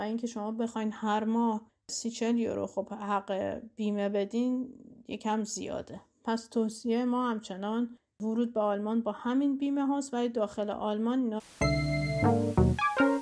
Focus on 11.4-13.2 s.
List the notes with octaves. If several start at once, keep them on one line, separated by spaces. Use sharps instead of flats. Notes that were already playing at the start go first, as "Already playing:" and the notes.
C2 D3 E5 C7
G#2 D3 A#3
D#2 B2 F#3
G#5 D6
C#4 A#4 C5